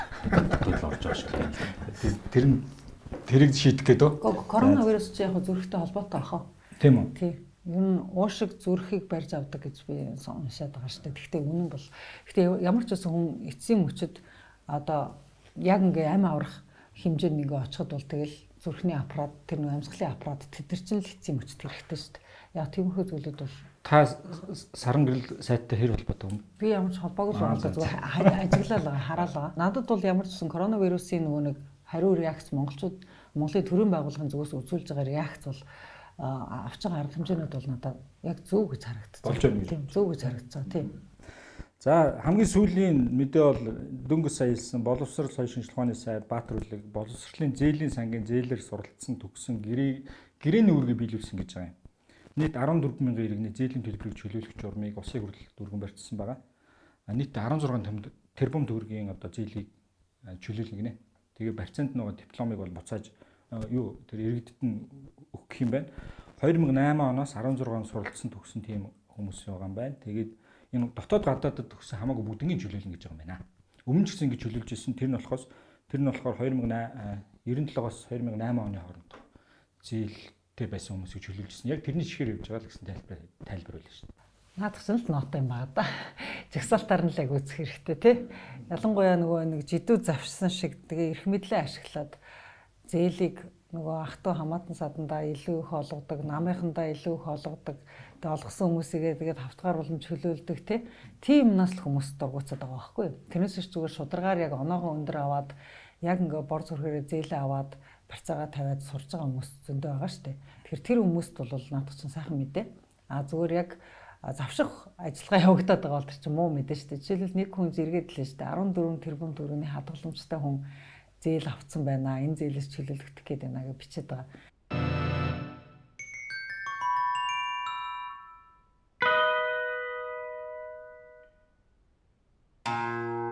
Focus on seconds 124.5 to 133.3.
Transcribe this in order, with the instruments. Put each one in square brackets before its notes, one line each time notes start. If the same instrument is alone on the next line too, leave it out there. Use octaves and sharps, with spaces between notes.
[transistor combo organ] F2 B2 D3 E6
[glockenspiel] C#7
C7
G6
A6
C#6
B5
A6
F7
D7
E6
[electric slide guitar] B4 D#5
[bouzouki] A#2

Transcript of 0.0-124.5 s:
төлөв орж байгаа шиг байна. Тэр нь тэрийг шийдэх гэдэг. Коронавирус чи яг зүрхтэй холбоотой ах уу? Тийм үү? Тий. Ер нь уушиг зүрхийг барьж авдаг гэж би уншаад байгаа шүү дээ. Гэхдээ үнэн бол гэхдээ ямар ч байсан хүн эцсийн мөчөд одоо яг ингээ амь аврах хэмжээнд ингээ очиход бол тэгэл зүрхний аппарат тэр нэг амьсгалын аппарат тэд нар чинь л эцсийн мөчөд хэрэгтэй шүү дээ. Яг тиймэрхүү зүйлүүд бол Та саран гэрэл сайттай хэр холбоотой юм? би ямар ч холбоогүй л за, зүгээр ажиглал байгаа хараал байгаа. Надад бол ямар ч гэсэн коронавирусын нөгөө нэг хариу реакц монголчууд Монголын төрийн байгууллагын зүгээс үзүүлж байгаа реакц бол авч байгаа арга хэмжээнүүд бол надад яг зөв гэж харагдсан. Тийм зөв гэж харагдсан. Тийм. За хамгийн сүүлийн мэдээ бол дөнгөс сая хэлсэн боловсрал соёл шинжилгээ ухааны сайд Баатар үлэг боловсролын зээлийн сангийн зээлээр суралцсан төгсөн гэрээ гэрээний үүргээ биелүүлсэн гэж байгаа юм. Нийт 14 мянган иргэний зээлийн төлбөрийг чөлөөлөх журмыг улсын хурлд дүргэн барьцсан байгаа. Нийт 16 тэрбум төгрөгийн одоо зээлийг чөлөөлнө гинэ. Тэгээ барьцаанд нөгөө дипломыг бол буцааж юу тэр иргэдэд нь өгөх юм байна. 2008 оноос 16 он суралцсан төгсөн тийм хүмүүс байгаа юм байна. Тэгээд энэ дотоод гадаадд төгсөн хамаагүй бүгднийг чөлөөлнө гэж байгаа юм байна. Өмнө ч гэсэн ингэж чөлөөлж ирсэн. Тэр нь болохоос тэр нь болохоор 2097-оос 2008 оны хооронд зээлтэй байсан хүмүүсийг чөлөөлж ирсэн. Яг тэрний чихээр явж байгаа л гэсэн тайлбар тайлбар байлаа шүү дээ. Наадах ч л нотой юм байна да. Жагсаалтаар нь л яг үзэх хэрэгтэй тий. Ялангуяа нөгөө нэг жидүү завшсан шиг тэгээ эрх мэдлээ ашиглаад зээлийг нөгөө ах トゥ хамаатан садандаа илүү их олгодог, намынхандаа илүү их олгодог Тэгээ олгосон хүмүүсийгээ тэгээд хавтгаар болон чөлөөлдөг тий. Тийм юмнаас л хүмүүс дургуцаад байгаа байхгүй? Тэрнээс ч зүгээр шударгаар яг оноогоо өндөр аваад яг ингээ бор зүрхээрээ зээлээ аваад барьцаагаа тавиад сурж байгаа хүмүүс зөндөө байгаа дээ. Тэгэхээр тэр хүмүүст бол наадах чинь сайхан мэдээ. А зүгээр яг завших ажиллагаа явагдаад байгаа бол тэр чинь муу мэдээ шүү дээ. Жишээлбэл нэг хүн зэрэгэд лээ шүү дээ. 14 тэрбум төгрөгийн хадгаламжтай хүн зээл авцсан байна. Энэ зээлээс чөлөөлөгдөх гээд байна гэж бичээд байгаа.